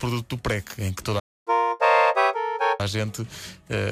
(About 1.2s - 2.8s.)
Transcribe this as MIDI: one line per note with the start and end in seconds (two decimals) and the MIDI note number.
1.48 1.72 65
1.48 1.72 70
1.81 2.10 70
1.81 2.10 72
1.81 2.10 73
1.81 2.10 75
1.81 2.10 77
1.81 2.10 81
2.16 2.30 67
2.16 2.30 71
2.16 2.30 73
2.16 2.30 76
2.16 2.30 87
2.34 2.56 69
2.34 2.56 70
2.60 2.72 69
2.60 2.72 70
2.60 2.72 73
2.60 2.72 79
2.60 2.72 80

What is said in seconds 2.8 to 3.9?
a gente